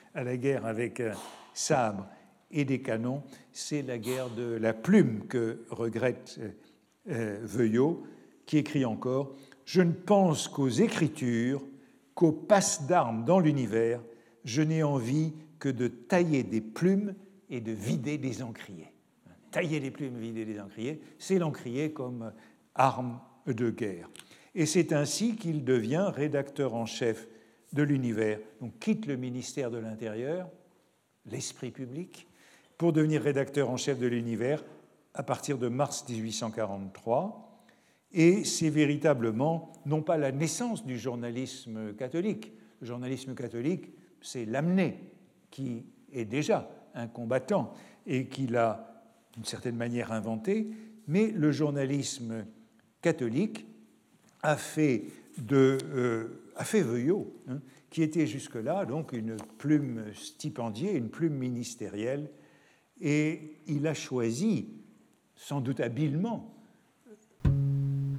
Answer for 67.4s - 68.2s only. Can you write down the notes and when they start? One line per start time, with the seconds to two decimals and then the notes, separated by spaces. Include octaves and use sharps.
67.45 C#3